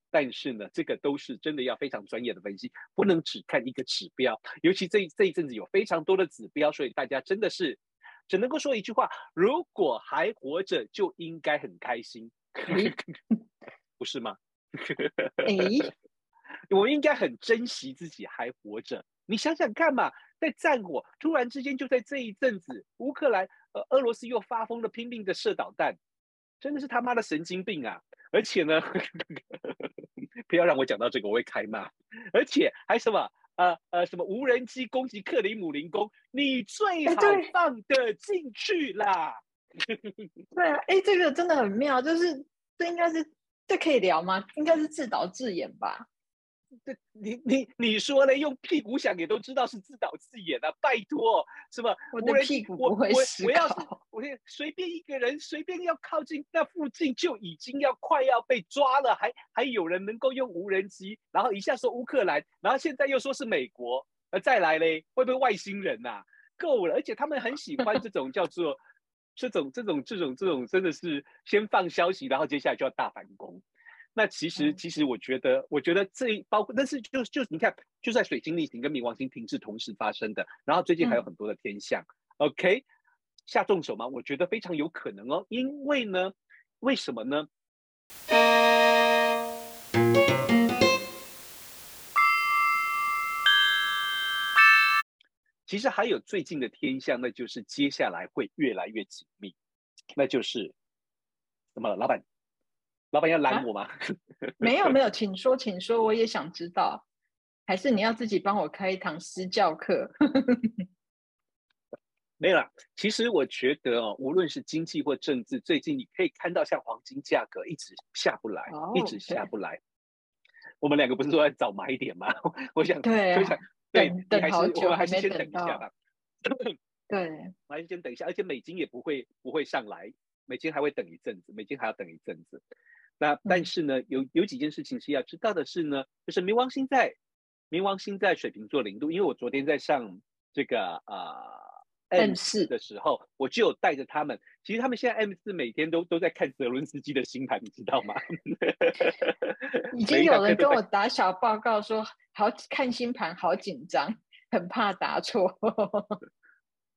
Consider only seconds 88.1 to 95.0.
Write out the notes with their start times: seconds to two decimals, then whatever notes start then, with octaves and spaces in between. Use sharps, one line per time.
88.30 A#3 D#5
89.94 A#2
90.14 C#5
90.28 C3
90.49 A#3
90.69 B3
90.81 C5
92.16 D6 E6 C7
93.46 G6 G#6 G7
94.56 D6 E6 G6 A6 C#7 E7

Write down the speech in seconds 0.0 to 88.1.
但是呢，这个都是真的要非常专业的分析，不能只看一个指标。尤其这这一阵子有非常多的指标，所以大家真的是只能够说一句话：如果还活着，就应该很开心，欸、不是吗？欸、我们应该很珍惜自己还活着。你想想看嘛，在战火突然之间就在这一阵子，乌克兰。俄罗斯又发疯的，拼命的射导弹，真的是他妈的神经病啊！而且呢，不要让我讲到这个，我会开骂。而且还什么呃呃什么无人机攻击克里姆林宫，你最好放得进去啦。对啊，哎，这个真的很妙，就是这应该是这可以聊吗？应该是自导自演吧？这你你你说呢？用屁股想也都知道是自导自演的，拜托，是吧？我的屁股不会思考。我我要是我随便一个人，随便要靠近那附近，就已经要快要被抓了，还还有人能够用无人机，然后一下说乌克兰，然后现在又说是美国，呃，再来嘞，会不会外星人呐、啊？够了，而且他们很喜欢这种叫做这种这种这种这种，真的是先放消息，然后接下来就要大反攻。那其实，其实我觉得，我觉得这包括，但是就就你看，就在水星逆行跟冥王星停滞同时发生的，然后最近还有很多的天象、嗯、，OK，下重手吗？我觉得非常有可能哦，因为呢，为什么呢？